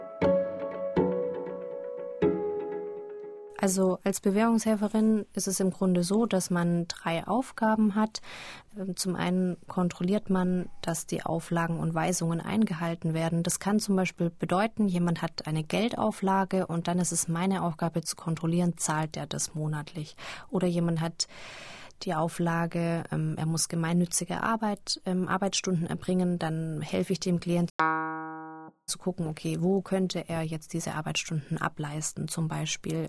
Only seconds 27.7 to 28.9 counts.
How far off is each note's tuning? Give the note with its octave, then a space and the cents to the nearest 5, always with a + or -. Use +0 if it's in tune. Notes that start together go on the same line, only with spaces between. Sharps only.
D#3 +35